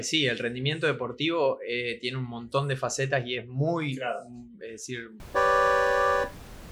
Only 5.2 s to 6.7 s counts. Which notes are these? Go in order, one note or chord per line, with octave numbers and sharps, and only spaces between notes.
G4 B4 C#5 D5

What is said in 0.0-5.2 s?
sí, el rendimiento deportivo eh, tiene un montón de facetas y es muy, Claro. es decir,